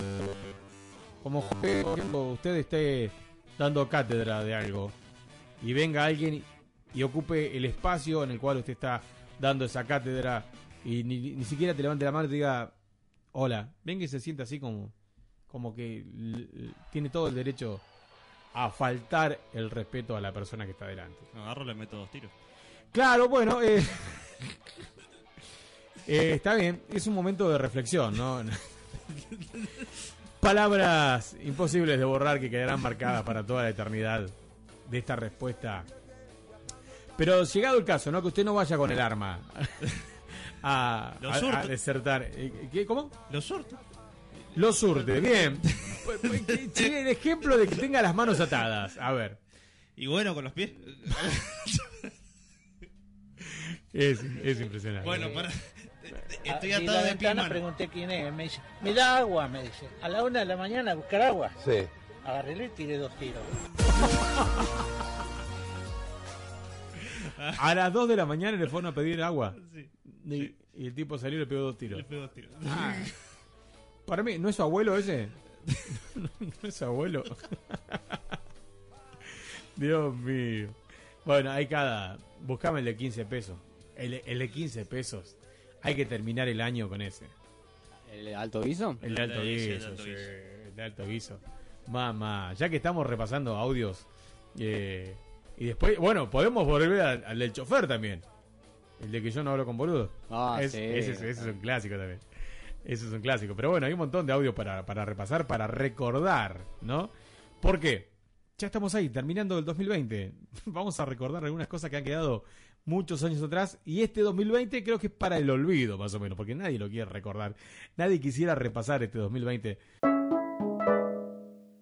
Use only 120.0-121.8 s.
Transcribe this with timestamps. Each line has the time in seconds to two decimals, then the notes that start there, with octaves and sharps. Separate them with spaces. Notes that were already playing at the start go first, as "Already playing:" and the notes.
120.03 C#4 C#5 E5
120.31 E4
120.60 G#3
120.80 E5
120.87 G#3 B4 D5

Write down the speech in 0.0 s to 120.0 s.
como usted esté dando cátedra de algo y venga alguien y ocupe el espacio en el cual usted está dando esa cátedra y ni, ni siquiera te levante la mano y te diga hola, venga y se sienta así como como que tiene todo el derecho a faltar el respeto a la persona que está delante. Agarro le meto dos tiros. Claro, bueno, eh, eh, está bien, es un momento de reflexión, ¿no? Palabras imposibles de borrar que quedarán marcadas para toda la eternidad de esta respuesta. Pero llegado el caso, ¿no? Que usted no vaya con el arma a, desertar. Eh, ¿Qué? ¿Cómo? Lo surte. Lo surte, bien. Pues, pues, el ejemplo de que tenga las manos atadas. A ver. Y bueno, con los pies. Es, es impresionante. Bueno, para. Estoy Ah, y atado la de pie y ventana pregunté quién es. Me dice, me da agua, me dice. A la una de la mañana a buscar agua. Sí. Agarré y tiré dos tiros. A las 2 de la mañana le fueron a pedir agua. Sí. Y, y el tipo salió y le pegó dos tiros. Le pegó dos tiros. Ah. Para mí, ¿no es su abuelo ese? ¿No es su abuelo? Dios mío. Bueno, hay cada... Buscame el de 15 pesos. El, el de 15 pesos. Hay que terminar el año con ese. ¿El de alto guiso? El alto el de guiso, alto sí, el de alto guiso. Mamá, ya que estamos repasando audios, eh, y después, bueno, podemos volver al, al del chofer también. El de que yo no hablo con boludo. Ah, Es- sí. ese, es- ese es un clásico también. Ese es un clásico. Pero bueno, hay un montón de audios para, para repasar, para recordar, ¿no? ¿Por qué? Ya estamos ahí, terminando el 2020. Vamos a recordar algunas cosas que han quedado muchos años atrás. Y este 2020 creo que es para el olvido, más o menos, porque nadie lo quiere recordar. Nadie quisiera repasar este 2020